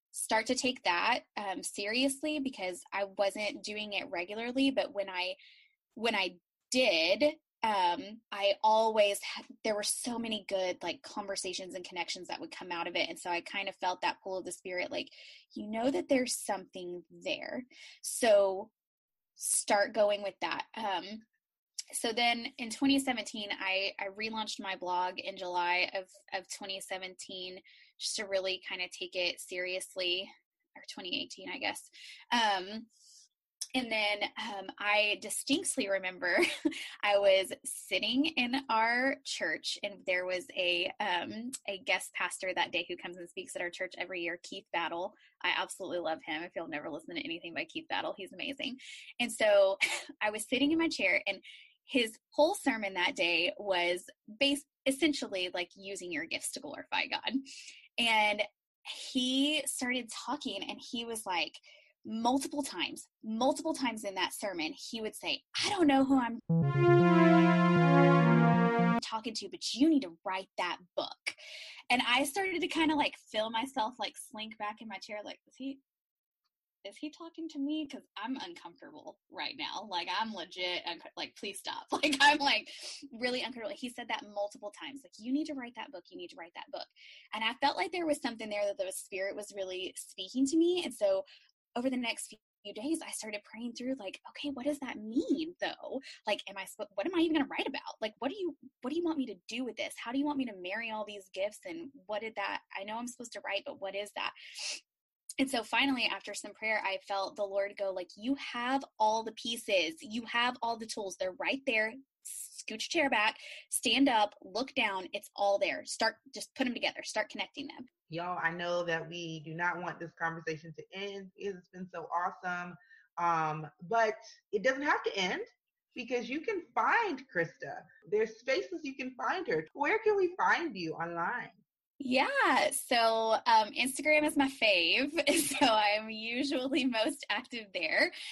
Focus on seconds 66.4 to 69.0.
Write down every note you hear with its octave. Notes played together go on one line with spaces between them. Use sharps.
E3
C#3 F4
C#3
C#3
F3 E4
F4
E3 C#4
A#3
F3
F3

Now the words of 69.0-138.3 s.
talking to, but you need to write that book. And I started to kind of like feel myself like slink back in my chair, like, is he is he talking to me? Because i'm uncomfortable right now. Like i'm legit like please stop. Like i'm like really uncomfortable. He said that multiple times. Like you need to write that book. You need to write that book. And i felt like there was something there that the spirit was really speaking to me. And so over the next few days i started praying through like okay what does that mean though? Like am i what am i even going to write about? Like what do you what do you want me to do with this? How do you want me to marry all these gifts? And what did that i know i'm supposed to write but what is that and so finally after some prayer i felt the lord go like you have all the pieces you have all the tools they're right there scooch chair back stand up look down it's all there start just put them together start connecting them Y'all, I know that we do not want this conversation to end. It's been so awesome. Um, but it doesn't have to end because you can find Krista. There's spaces you can find her. Where can we find you online? Yeah, so um, Instagram is my fave, so I'm usually most active there.